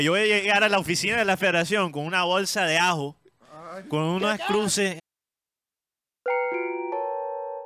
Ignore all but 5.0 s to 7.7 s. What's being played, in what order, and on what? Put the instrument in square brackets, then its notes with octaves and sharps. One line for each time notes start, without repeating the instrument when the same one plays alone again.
[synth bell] B4 G5 A#5 [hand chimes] F6 C7 C#7
[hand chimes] F4 F#4 D7
A#4 C#5 A5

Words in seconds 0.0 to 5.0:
yo voy a llegar a la oficina de la federación con una bolsa de ajo, con unas cruces